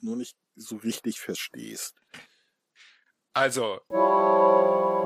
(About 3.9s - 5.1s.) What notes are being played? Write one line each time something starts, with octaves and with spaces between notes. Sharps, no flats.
F3 G3 E4 C#5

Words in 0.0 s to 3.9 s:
nur nicht so richtig verstehst. Also